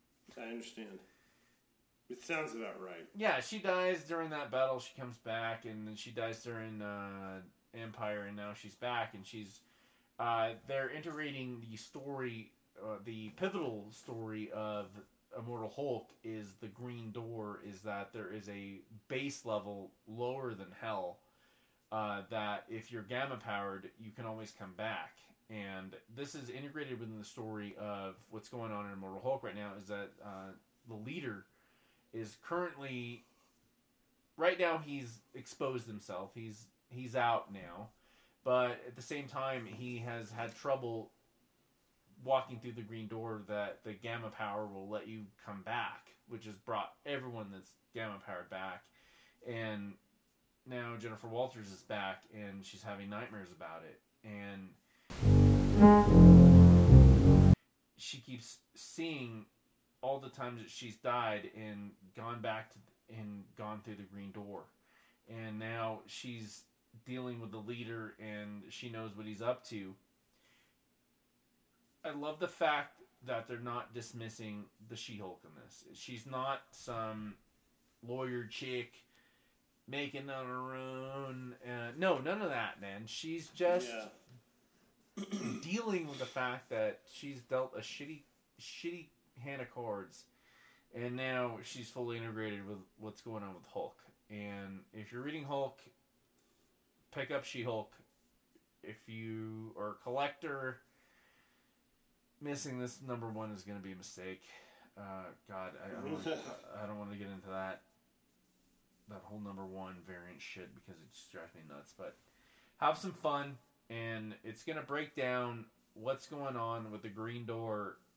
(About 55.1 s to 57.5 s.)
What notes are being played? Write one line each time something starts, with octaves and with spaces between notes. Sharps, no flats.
G1
G#3
F1
F2
C2
F#1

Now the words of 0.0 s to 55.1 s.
I understand. It sounds about right. yeah, she dies during that battle. She comes back, and then she dies during uh, Empyre, and now she's back, and she's. Uh, they're integrating the story, uh, the pivotal story of Immortal Hulk is the Green Door. Is that there is a base level lower than Hell. Uh, that if you're gamma powered, you can always come back. And this is integrated within the story of what's going on in Immortal Hulk right now. Is that uh, the leader is currently right now he's exposed himself. He's he's out now, but at the same time he has had trouble walking through the green door that the gamma power will let you come back, which has brought everyone that's gamma powered back. And now Jennifer Walters is back and she's having nightmares about it and